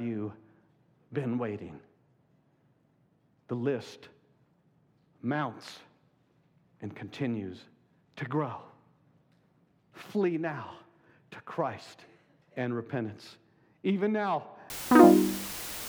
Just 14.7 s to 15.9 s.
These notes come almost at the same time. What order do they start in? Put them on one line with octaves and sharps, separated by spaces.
B3 D#4 F4 G3